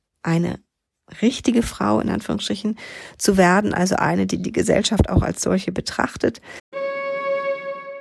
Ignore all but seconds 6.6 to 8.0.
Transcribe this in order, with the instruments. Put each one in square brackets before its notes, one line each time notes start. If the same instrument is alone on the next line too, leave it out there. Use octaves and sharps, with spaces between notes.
[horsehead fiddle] C#5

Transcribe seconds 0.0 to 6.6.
eine richtige Frau in Anführungsstrichen zu werden, also eine, die die Gesellschaft auch als solche betrachtet,